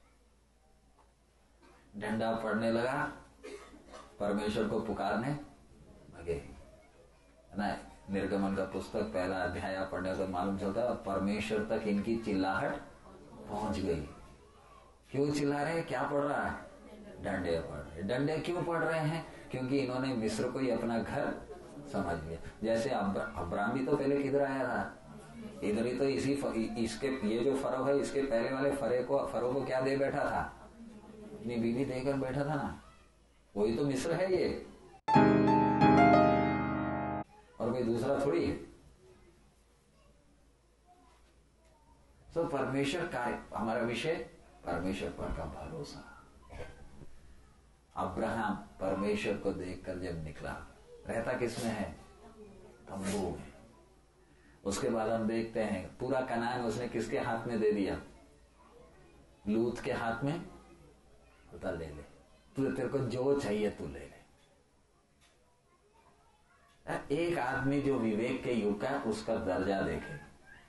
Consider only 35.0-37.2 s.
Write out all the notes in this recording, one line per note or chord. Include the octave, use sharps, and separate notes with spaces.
A5
E2 C3 D#3 G#3 G#5
A5
E2 C3 D#3 G#3 G#5
F5
D#5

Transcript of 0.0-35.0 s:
डंडा पड़ने लगा, परमेश्वर को पुकारने लगे ना? निर्गमन का पुस्तक, पहला अध्याय पढ़ने तो मालूम चलता है, परमेश्वर तक इनकी चिल्लाहट पहुँच गई। क्यों चिल्ला रहे क्या पढ़ रहा है? डंडे पढ़ रहे डंडे क्यों पढ़ रहे हैं? क्योंकि इन्होंने मिस्र को ही अपना घर समझ गया जैसे अब्राम भी तो पहले किधर आया था? इधर ही तो इसी इसके ये जो फरो है, इसके पहले वाले फरे को फरो को क्या दे बैठा था? अपनी बीवी देकर बैठा था ना? वही तो मिस्र है ये।